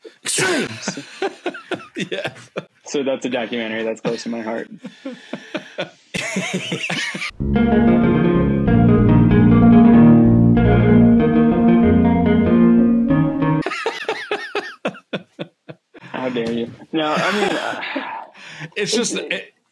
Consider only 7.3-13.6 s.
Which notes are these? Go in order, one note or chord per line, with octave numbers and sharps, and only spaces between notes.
C#2
A#3
G#3 A#3
F3
C#3 F3
D#3
F3
C#2
A#1 A#3
G#3
A#1
D#3
A#1 G#3
A#3
A#3
G#3
C#3
A#2 D#3
A#1
A#1 A#3
G#3
F3
G#3
A#3
D#3 A#3
D#3
F3 A#3
F3
F2 G#3
A#3
A#3
G#3
F3 A#3
C#4
D#3 C#4
D#3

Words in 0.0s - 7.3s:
Extreme. Yeah. so that's a documentary that's close to my heart.